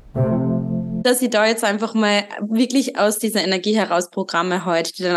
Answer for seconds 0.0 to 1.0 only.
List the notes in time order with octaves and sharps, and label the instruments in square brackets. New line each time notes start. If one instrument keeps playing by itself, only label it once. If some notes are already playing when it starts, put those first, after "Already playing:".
[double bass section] C3 [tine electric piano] A3
[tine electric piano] F3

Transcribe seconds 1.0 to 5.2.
dass ich da jetzt einfach mal wirklich aus dieser Energie heraus Programme heute, die dann